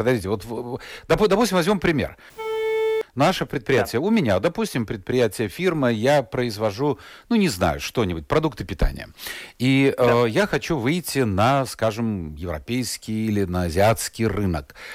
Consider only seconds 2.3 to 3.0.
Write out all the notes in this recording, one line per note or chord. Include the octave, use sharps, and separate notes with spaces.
A4